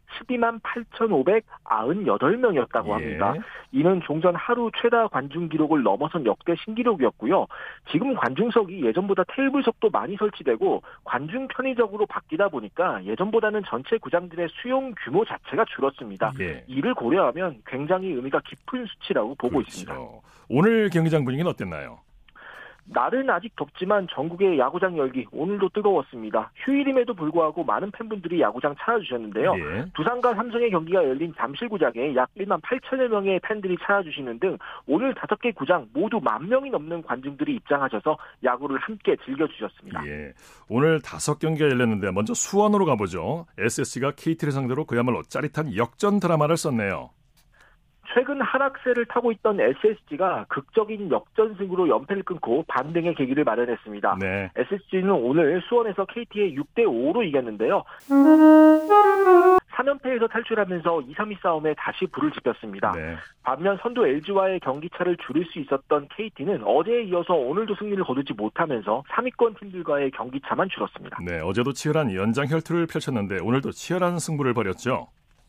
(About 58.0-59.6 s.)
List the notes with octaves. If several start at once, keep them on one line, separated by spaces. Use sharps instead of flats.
C#4
D#4
D#4
G#4
G4
G4
F#4
F4
F#4